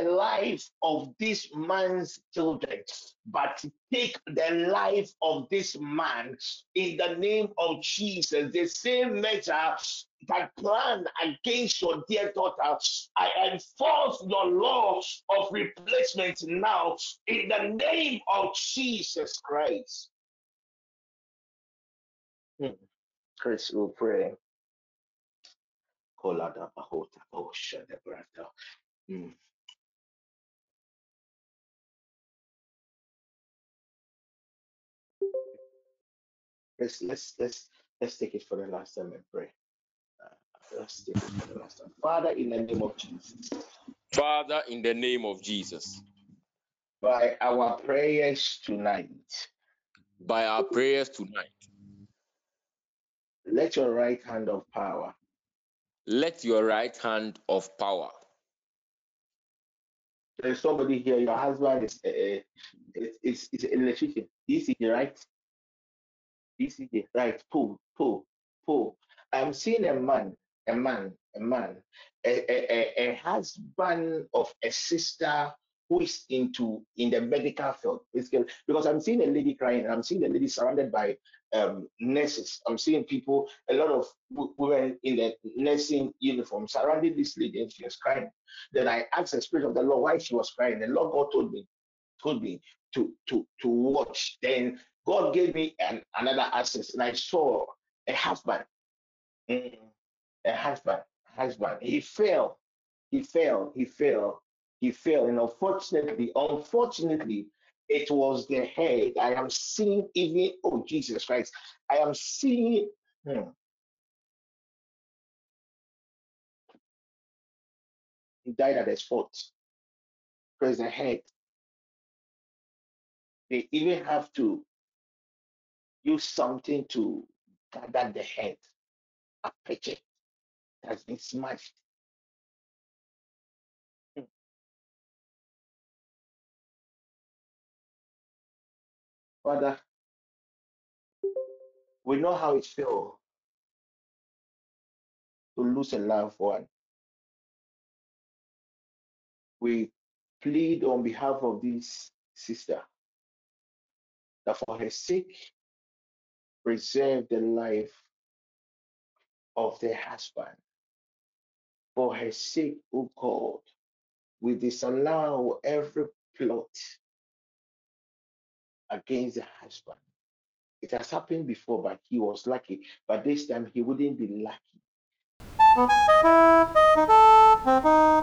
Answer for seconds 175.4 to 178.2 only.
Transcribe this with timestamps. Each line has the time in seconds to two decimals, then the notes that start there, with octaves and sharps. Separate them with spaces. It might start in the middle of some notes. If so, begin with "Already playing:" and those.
175.60 A5
175.77 B3
175.89 G#5
176.08 D#5
176.24 E4
176.75 D#5
176.97 D#4
177.09 A4
177.66 C4
177.84 D#4